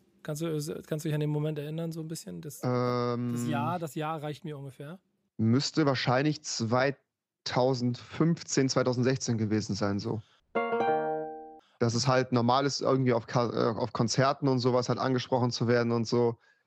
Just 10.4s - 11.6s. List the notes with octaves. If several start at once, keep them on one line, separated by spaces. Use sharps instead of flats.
A#3 C#5 F5
A#3
G5
D#3